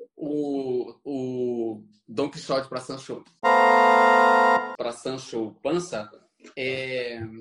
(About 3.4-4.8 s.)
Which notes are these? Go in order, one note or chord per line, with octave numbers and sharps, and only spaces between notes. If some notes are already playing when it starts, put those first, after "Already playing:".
A3 B3 C5 F5 A#5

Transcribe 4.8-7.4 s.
Sancho Pança, é,